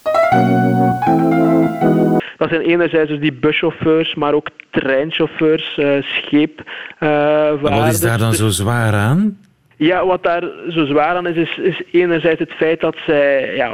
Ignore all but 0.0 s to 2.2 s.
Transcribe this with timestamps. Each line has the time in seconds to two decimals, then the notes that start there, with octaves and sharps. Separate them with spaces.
0.06 D#5
0.14 E5
0.23 F5
0.32 B2 F#3 A#3 C#4 F#5
1.02 G#5
1.06 E3 A3 C4 E4 G5
1.19 G5
1.31 F5
1.44 E5
1.62 F5
1.81 E3 G#3 B3 D#4 F#4 F#5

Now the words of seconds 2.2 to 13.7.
Dat zijn enerzijds dus die buschauffeurs, maar ook treinchauffeurs, uh, scheep. Uh, wat is daar dan zo zwaar aan? Ja, wat daar zo zwaar aan is, is, is enerzijds het feit dat zij ja,